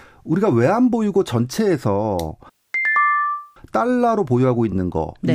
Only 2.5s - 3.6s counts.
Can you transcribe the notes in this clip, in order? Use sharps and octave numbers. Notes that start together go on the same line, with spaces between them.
C7
A6
D6